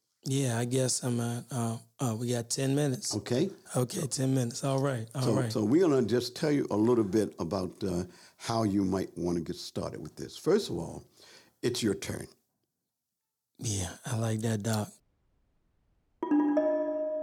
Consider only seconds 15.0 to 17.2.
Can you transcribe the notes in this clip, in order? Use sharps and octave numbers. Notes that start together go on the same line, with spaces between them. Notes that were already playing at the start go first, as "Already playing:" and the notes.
F4
D4
F4
D4
D#5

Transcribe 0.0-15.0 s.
Yeah, I guess I'm. Uh, uh, uh, we got ten minutes. Okay. Okay, ten minutes. All right. All right. So, so we're going to just tell you a little bit about uh, how you might want to get started with this. First of all, it's your turn. Yeah, I like that, Doc.